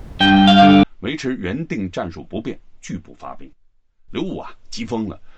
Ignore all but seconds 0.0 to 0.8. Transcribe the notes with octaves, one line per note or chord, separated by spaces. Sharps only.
G2 G5
F5
D3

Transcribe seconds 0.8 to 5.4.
维持原定战术不变，拒不发兵。刘武啊，急疯了。